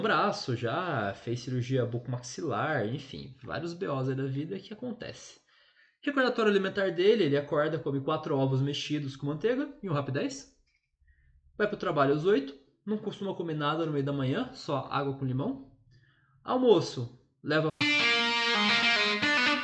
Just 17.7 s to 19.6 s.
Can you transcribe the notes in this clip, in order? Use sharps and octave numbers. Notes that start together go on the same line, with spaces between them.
D4
A#3
G#3
A#3
A#3
G#3
D4
B3
D4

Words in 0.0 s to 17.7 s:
braço já, fez cirurgia bucomaxilar, enfim, vários BOs da vida que acontece. Recordatório alimentar dele, ele acorda, come quatro ovos mexidos com manteiga e um rapidez. Vai para o trabalho às 8, não costuma comer nada no meio da manhã, só água com limão. Almoço, leva